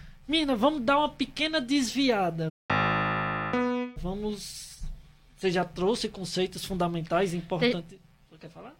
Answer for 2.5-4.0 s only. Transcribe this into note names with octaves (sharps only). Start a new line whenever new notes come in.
G#1
B3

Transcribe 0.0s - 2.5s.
Mina, vamos dar uma pequena desviada.